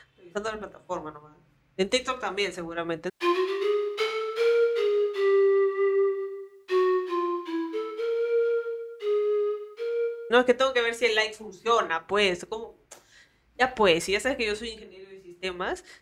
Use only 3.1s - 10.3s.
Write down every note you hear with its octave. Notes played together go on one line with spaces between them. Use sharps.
F4
F#4
G4
G#4
A4
A#4
G#4
G4
F#4
F4
E4
A4
A#4
G#4
A#4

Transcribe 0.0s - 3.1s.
revisando la plataforma nomás. En TikTok también, seguramente.